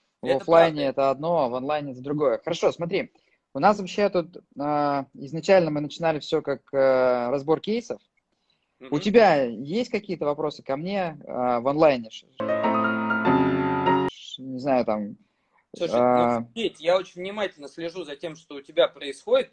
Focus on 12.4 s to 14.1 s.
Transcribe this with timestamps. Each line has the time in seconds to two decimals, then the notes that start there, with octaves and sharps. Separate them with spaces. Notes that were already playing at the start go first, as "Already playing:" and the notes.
Already playing: A2 A3 C#4 C5 C#5
12.49 D#5
12.63 A2 A3 C4 A#5
12.74 D#6
12.84 F6
13.10 F6
13.25 F2 C#3 F#3 A5
13.86 C#3 F#3 A#5